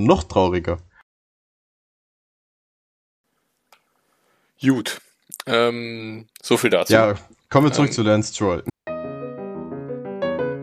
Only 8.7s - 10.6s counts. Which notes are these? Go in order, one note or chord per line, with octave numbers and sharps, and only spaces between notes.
E2 D#5
C#3
B3
G3
E2
C#3
B3
G3
E2 C#5
C#3 B4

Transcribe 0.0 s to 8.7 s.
noch trauriger. Gut. Ähm, so viel dazu. Ja, kommen wir zurück ähm, zu Lance Stroll.